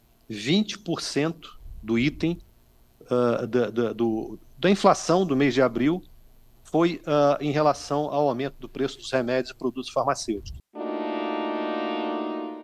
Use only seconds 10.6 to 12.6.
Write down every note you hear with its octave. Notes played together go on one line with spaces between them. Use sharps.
A3 A#3 D4 D#4 F4 F#4